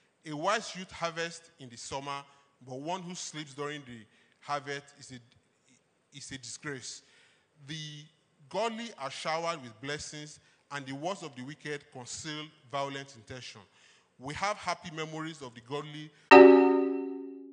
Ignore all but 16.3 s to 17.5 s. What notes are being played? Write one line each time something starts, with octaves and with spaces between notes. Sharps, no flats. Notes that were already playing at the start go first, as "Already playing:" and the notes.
C#4 F#4 G4 D5 F#5 G#5